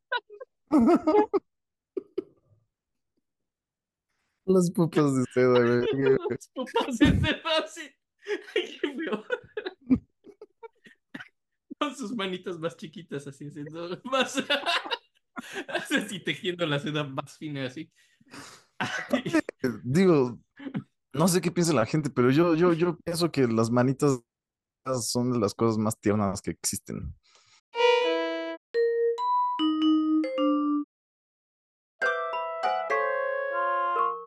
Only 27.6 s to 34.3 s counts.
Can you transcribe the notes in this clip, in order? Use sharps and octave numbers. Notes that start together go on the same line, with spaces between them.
A#4 B4
E4
A#4
B5
D#4
D#4
C5
D4
B4 C5 E5 F#5 D6 G6
B5
C5 F#5 G#5 D#6
A4 C5 C#5 F5 C#6
F4
A#4 C#6